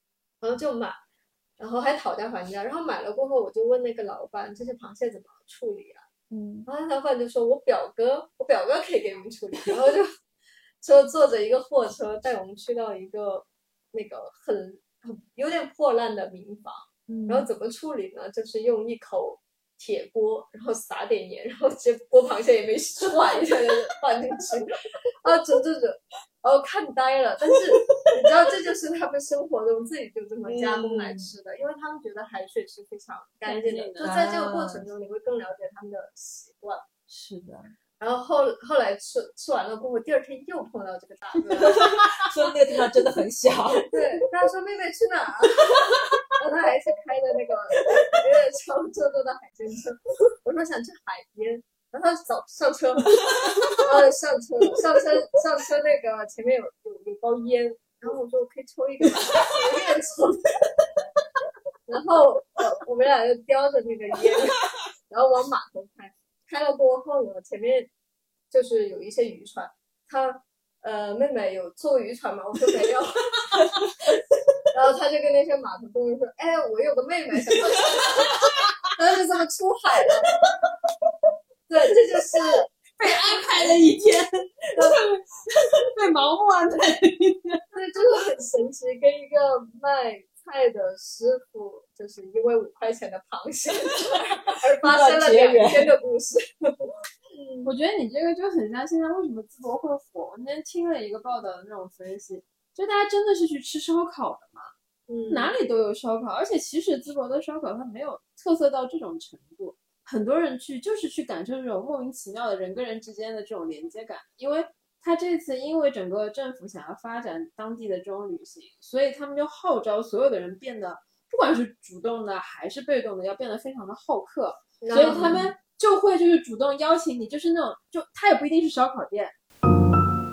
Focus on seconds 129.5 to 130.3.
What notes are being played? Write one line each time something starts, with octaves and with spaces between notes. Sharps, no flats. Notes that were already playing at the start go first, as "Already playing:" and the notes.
F#2 D3 F3 A#3 D#6
E6